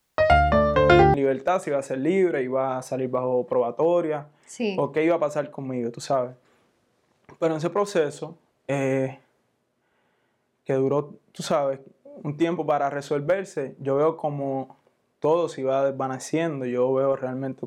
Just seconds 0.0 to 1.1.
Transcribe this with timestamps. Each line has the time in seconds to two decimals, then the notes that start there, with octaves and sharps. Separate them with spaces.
0.18 D#5
0.30 D2 F5
0.52 A3 D5
0.76 D3 C5
0.90 F4
0.99 G4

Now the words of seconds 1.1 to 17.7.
libertad, si iba a ser libre, iba a salir bajo probatoria Sí. o qué iba a pasar conmigo, tú sabes. Pero en ese proceso, eh, que duró, tú sabes, un tiempo para resolverse, yo veo como todo se iba desvaneciendo. Yo veo realmente